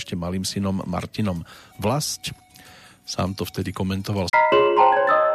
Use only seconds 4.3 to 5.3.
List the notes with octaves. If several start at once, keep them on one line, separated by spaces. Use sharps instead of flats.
D#5 A#5 B5 F6 B6 C7
F4 G#4 C#5 C6 E7 F#7
C5 G5 A5 A#5 C6
C#5 G#6
D#5 D#6 E6 A6